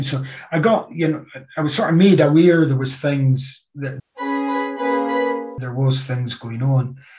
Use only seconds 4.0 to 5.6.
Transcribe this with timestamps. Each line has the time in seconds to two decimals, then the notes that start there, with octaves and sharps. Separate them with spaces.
4.17 C#4 G#4 B4 B5
4.47 B4 B5
4.77 A#3 C#4 G#4 B4 B5
5.08 B4 B5